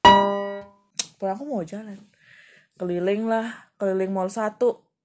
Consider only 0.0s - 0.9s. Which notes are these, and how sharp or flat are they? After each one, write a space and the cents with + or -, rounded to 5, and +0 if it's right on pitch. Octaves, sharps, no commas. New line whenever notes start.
G3 +40 B5 -40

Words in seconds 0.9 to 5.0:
pokoknya aku mau jalan. Keliling lah, keliling mall satu,